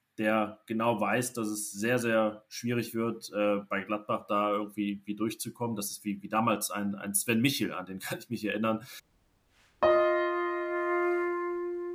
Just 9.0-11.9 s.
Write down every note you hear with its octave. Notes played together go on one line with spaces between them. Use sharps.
F4 D#5